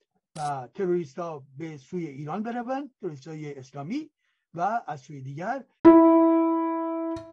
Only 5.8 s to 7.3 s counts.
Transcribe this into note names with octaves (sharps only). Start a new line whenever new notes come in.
E4